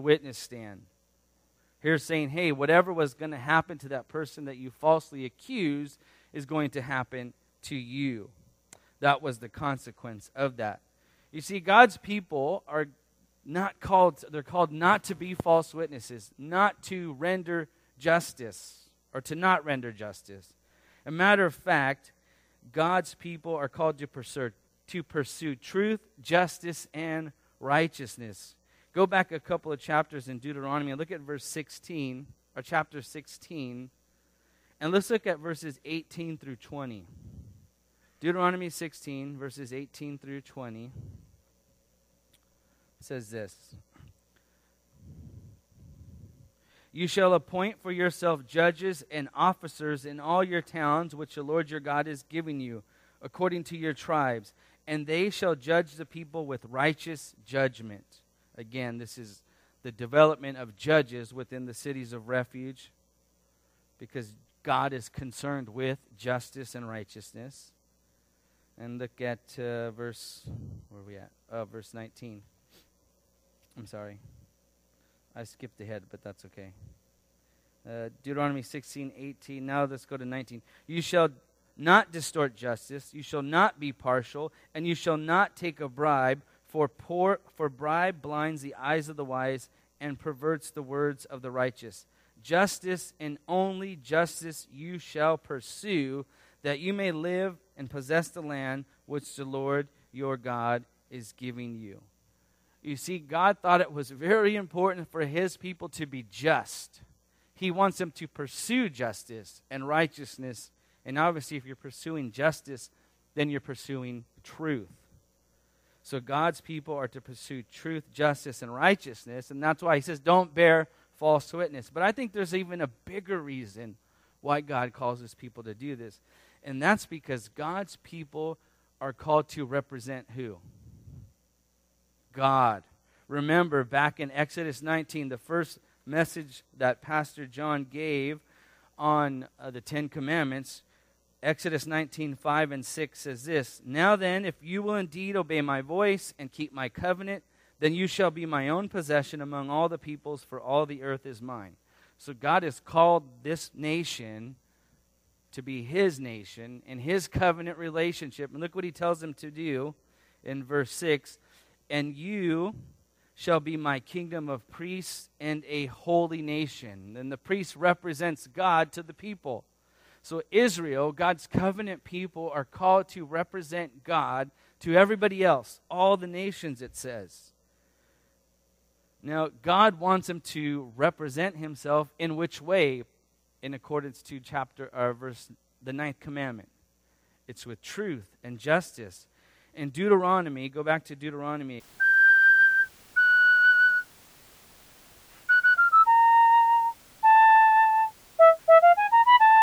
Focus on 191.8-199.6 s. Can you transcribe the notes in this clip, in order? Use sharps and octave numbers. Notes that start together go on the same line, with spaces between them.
G6
F#6
F#6
F#6
F6
E6
A#5
A5
E5
E5
F5
G#5
A#5
B5
A5